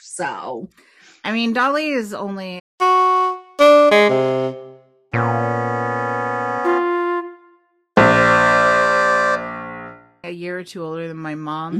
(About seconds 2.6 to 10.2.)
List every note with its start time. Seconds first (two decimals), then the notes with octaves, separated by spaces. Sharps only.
2.81 F#4
3.60 D4
3.91 G#3
4.09 C3
5.13 A#2 B3 C#4
6.64 F4
7.97 A#1 C5 D5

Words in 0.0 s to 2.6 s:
So, I mean, Dolly is only